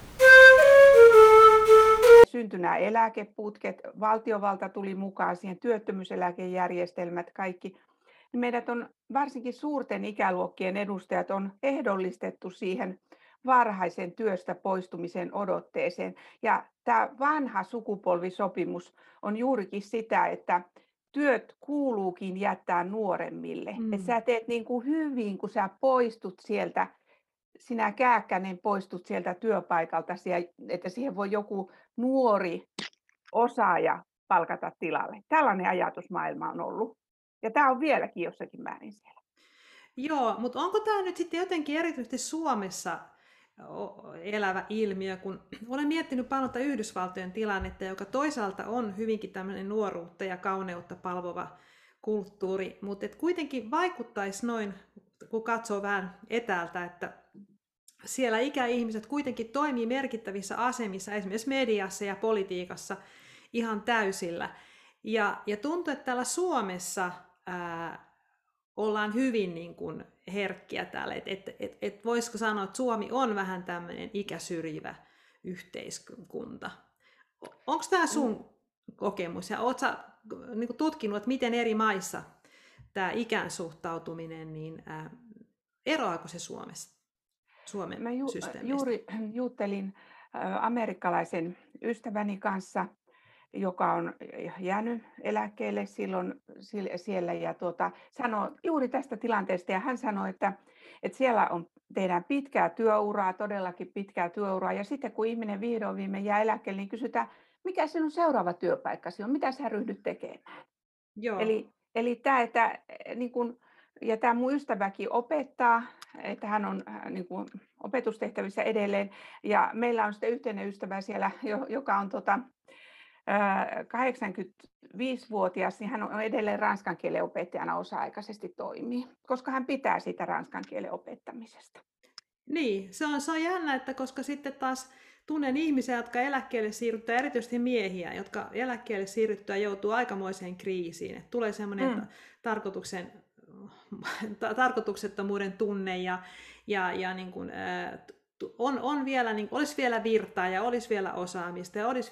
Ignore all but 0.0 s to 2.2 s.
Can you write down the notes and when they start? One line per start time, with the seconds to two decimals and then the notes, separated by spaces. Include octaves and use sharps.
0.20 C5
0.58 D#5
0.62 C#5
0.94 A#4
1.12 A4
1.67 A4
2.03 B4
2.07 A#4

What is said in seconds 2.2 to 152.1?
syntyi nämä eläkeputket, valtiovalta tuli mukaan siihen, työttömyyseläkejärjestelmät, kaikki. Meidät on, varsinkin suurten ikäluokkien edustajat, on ehdollistettu siihen varhaisen työstä poistumisen odotteeseen. Ja tämä vanha sukupolvisopimus on juurikin sitä, että työt kuuluukin jättää nuoremmille. Mm. Että sä teet niin kuin hyvin, kun sä poistut sieltä, sinä kääkkänen poistut sieltä työpaikalta, että siihen voi joku nuori osaaja palkata tilalle. Tällainen ajatusmaailma on ollut. Ja tämä on vieläkin jossakin määrin siellä. Joo, mutta onko tämä nyt sitten jotenkin erityisesti Suomessa elävä ilmiö, kun olen miettinyt paljon tätä Yhdysvaltojen tilannetta, joka toisaalta on hyvinkin tämmöinen nuoruutta ja kauneutta palvova kulttuuri, mutta et kuitenkin vaikuttaisi noin, kun katsoo vähän etäältä, että siellä ikäihmiset kuitenkin toimii merkittävissä asemissa, esimerkiksi mediassa ja politiikassa ihan täysillä. Ja, ja tuntuu, että täällä Suomessa ää, ollaan hyvin niin kuin herkkiä täällä. Et, et, et, et voisiko sanoa, että Suomi on vähän tämmöinen ikäsyrjivä yhteiskunta. Onko tämä sun mm. kokemus ja oletko niin tutkinut, että miten eri maissa tämä ikään suhtautuminen, niin ää, eroaako se Suomessa? Suomen Mä ju- juuri juttelin amerikkalaisen ystäväni kanssa joka on jäänyt eläkkeelle silloin siellä ja tuota, sanoi juuri tästä tilanteesta ja hän sanoi, että, että siellä on, tehdään pitkää työuraa, todellakin pitkää työuraa ja sitten kun ihminen vihdoin viime jää eläkkeelle, niin kysytään, mikä sinun seuraava työpaikkasi on, mitä sä ryhdyt tekemään. Joo. Eli, eli tämä, että niin kun, ja tämä mun ystäväkin opettaa, että hän on niin kuin, opetustehtävissä edelleen. Ja meillä on sitten yhteinen ystävä siellä, joka on tota, 85-vuotias, niin hän on edelleen ranskan kielen opettajana osa-aikaisesti toimii, koska hän pitää siitä ranskan kielen opettamisesta. Niin, se on, se on jännä, että koska sitten taas tunnen ihmisiä, jotka eläkkeelle siirryttyä, erityisesti miehiä, jotka eläkkeelle siirryttyä joutuu aikamoiseen kriisiin. Että tulee semmoinen mm. tarkoituksen, tarkoituksettomuuden tunne ja, ja, ja niin kuin, on, on vielä, niin, olisi vielä virtaa ja olisi vielä osaamista ja olisi